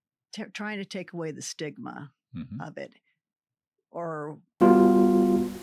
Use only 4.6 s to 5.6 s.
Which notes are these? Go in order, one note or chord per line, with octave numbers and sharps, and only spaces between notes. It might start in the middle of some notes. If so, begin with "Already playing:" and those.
G3 B3 F4 F#4